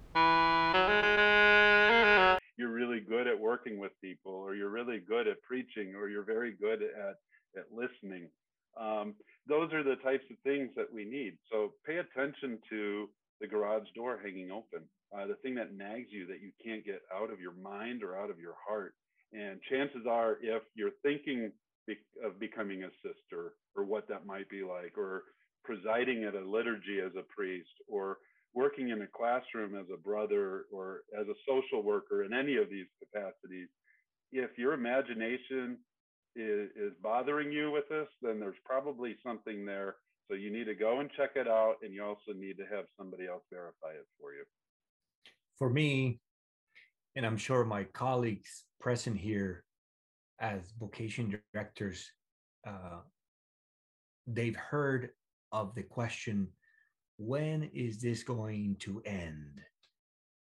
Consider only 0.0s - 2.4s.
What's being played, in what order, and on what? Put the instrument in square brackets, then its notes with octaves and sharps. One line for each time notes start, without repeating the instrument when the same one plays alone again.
[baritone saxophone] E3
F#3
G#3
G#3
G#3
A#3
G#3
F#3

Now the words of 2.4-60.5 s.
You're really good at working with people, or you're really good at preaching, or you're very good at, at listening. Um, those are the types of things that we need. So pay attention to the garage door hanging open, uh, the thing that nags you that you can't get out of your mind or out of your heart. And chances are, if you're thinking of becoming a sister or what that might be like, or presiding at a liturgy as a priest, or working in a classroom as a brother or as a social worker in any of these capacities. If your imagination is, is bothering you with this, then there's probably something there. So you need to go and check it out, and you also need to have somebody else verify it for you. For me, and I'm sure my colleagues present here as vocation directors, uh, they've heard of the question when is this going to end?